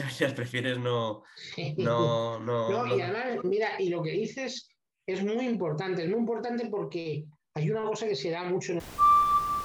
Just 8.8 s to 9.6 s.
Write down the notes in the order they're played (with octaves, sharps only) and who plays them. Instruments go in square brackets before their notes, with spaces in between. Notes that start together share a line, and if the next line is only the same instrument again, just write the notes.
[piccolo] D6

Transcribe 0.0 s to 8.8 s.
a veces prefieres no, no, no, No, y no- además, mira, y lo que dices es muy importante, es muy importante porque hay una cosa que se da mucho en